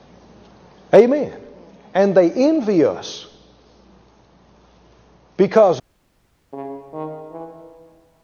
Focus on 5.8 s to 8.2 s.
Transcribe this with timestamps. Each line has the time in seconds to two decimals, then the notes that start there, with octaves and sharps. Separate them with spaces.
6.53 C#3
6.93 D#3
7.31 E3